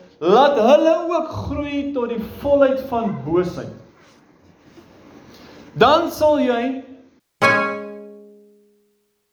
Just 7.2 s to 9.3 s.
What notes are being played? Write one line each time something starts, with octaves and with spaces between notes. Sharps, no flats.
G#3 C#4 C#5 G#5